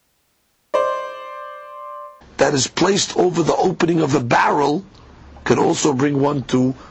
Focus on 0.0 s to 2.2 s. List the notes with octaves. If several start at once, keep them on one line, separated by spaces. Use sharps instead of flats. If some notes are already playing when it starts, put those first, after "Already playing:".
C5 D5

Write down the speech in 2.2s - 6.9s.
that is placed over the opening of the barrel can also bring one to